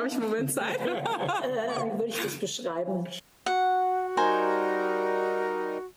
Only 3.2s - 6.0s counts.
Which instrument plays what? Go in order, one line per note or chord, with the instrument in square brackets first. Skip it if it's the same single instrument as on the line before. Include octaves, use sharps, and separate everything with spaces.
[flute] F#4 [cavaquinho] F#5
[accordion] G3 D#4 A#4 [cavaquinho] C5 G#5 A#5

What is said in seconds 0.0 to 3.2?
Habe ich einen Moment Zeit? äh, würde ich das beschreiben?